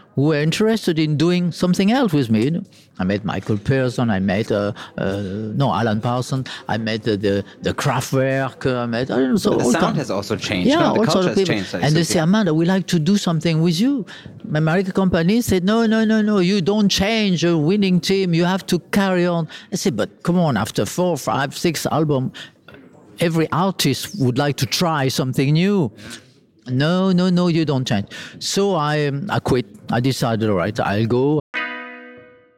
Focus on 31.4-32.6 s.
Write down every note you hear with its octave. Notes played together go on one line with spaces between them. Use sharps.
B3 D#4 B4 F5